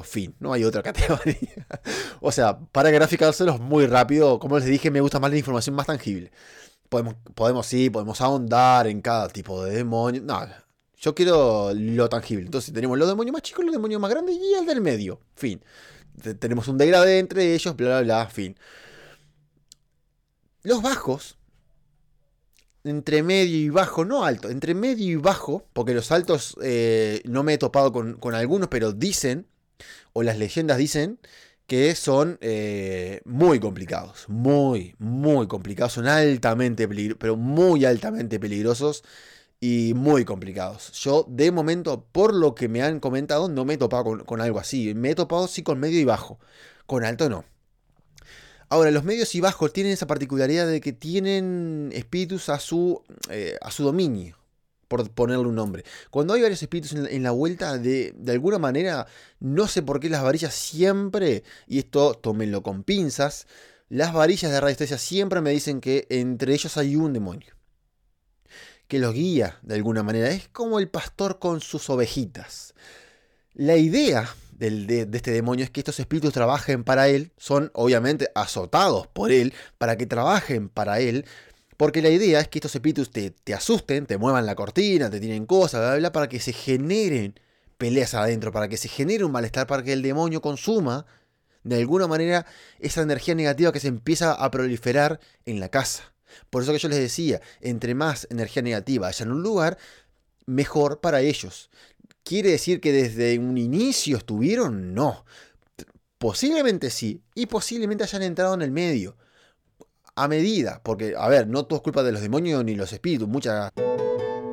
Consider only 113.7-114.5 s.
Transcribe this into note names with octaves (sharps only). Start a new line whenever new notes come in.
B2 A4
B2 B4
B2 A4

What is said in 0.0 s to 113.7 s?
Fin, no hay otra categoría. o sea, para graficárselos muy rápido, como les dije, me gusta más la información más tangible. Podemos, podemos sí, podemos ahondar en cada tipo de demonio. No, yo quiero lo tangible. Entonces tenemos los demonios más chicos, los demonios más grandes y el del medio. Fin. tenemos un degradé entre ellos, bla, bla, bla, fin. Los bajos, entre medio y bajo, no alto, entre medio y bajo, porque los altos eh, no me he topado con, algunos, pero dicen, o las leyendas dicen, que son eh, muy complicados, muy, muy complicados, son altamente peligrosos, pero muy altamente peligrosos y muy complicados. Yo, de momento, por lo que me han comentado, no me he topado con, algo así. Me he topado sí con medio y bajo. Con alto no. Ahora, los medios y bajos tienen esa particularidad de que tienen espíritus a su, eh, a su dominio, por ponerle un nombre. Cuando hay varios espíritus en, la vuelta, de, de, alguna manera, no sé por qué las varillas siempre, y esto tómenlo con pinzas, las varillas de radiestesia siempre me dicen que entre ellos hay un demonio que los guía de alguna manera. Es como el pastor con sus ovejitas. La idea de, este demonio es que estos espíritus trabajen para él, son obviamente azotados por él, para que trabajen para él, porque la idea es que estos espíritus te, te asusten, te muevan la cortina, te tienen cosas, bla, bla, bla, para que se generen peleas adentro, para que se genere un malestar, para que el demonio consuma de alguna manera esa energía negativa que se empieza a proliferar en la casa. Por eso que yo les decía, entre más energía negativa haya en un lugar, mejor para ellos. ¿Quiere decir que desde un inicio estuvieron? No. Posiblemente sí, y posiblemente hayan entrado en el medio. A medida, porque, a ver, no todo es culpa de los demonios ni los espíritus,